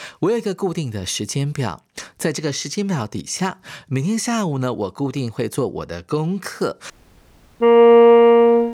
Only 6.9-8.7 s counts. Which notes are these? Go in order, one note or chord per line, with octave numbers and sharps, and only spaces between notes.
A#3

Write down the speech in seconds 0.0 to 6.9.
我有一个固定的时间表。在这个时间表底下，每天下午呢，我固定会做我的功课。